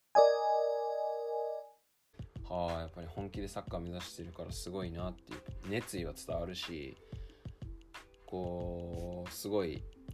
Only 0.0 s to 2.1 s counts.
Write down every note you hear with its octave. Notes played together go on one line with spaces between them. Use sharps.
A#4 D5 D#5 G#5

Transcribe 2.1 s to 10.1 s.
はあやっぱり本気でサッカー目指してるからすごいなっていう熱意は伝わるしこうすごい